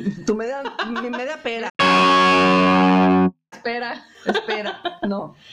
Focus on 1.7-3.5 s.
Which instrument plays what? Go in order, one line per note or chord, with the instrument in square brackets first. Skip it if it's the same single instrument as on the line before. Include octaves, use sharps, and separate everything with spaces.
[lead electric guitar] F#2 C#5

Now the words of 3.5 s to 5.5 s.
Espera. Espera, no.